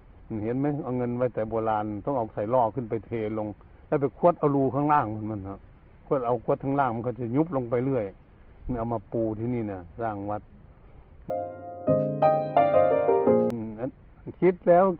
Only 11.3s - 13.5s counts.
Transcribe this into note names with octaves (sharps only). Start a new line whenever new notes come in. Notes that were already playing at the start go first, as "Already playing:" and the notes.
Already playing: C5 D#5 F5
D3 G#3 C4 C5 D#5
D#5 G5
D5 F5
C5 D#5
A#4 D5
G4 A#4
A#2 F3 A#3 G#4 C5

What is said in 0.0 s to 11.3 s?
เห็นไหมเอาเงินไว้แต่โบราณต้องเอาใส่ล่อขึ้นไปเทลงแล้วไปควดเอารูข้างล่างมันมันครับควดเอาควดข้างล่างมันก็จะยุบลงไปเรื่อยเอามาปูที่นี่นะสร้างวัด